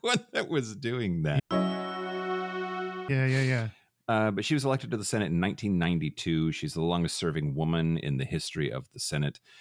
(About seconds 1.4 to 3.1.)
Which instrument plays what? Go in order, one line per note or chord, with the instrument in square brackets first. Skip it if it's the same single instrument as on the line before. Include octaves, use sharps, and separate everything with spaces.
[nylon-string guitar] F#3 C#4 [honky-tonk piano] E4 C#5 D#5 [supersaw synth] F#4 [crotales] E6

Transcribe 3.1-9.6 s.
yeah. Yeah. Yeah. Uh, but she was elected to the Senate in 1992. She's the longest serving woman in the history of the Senate.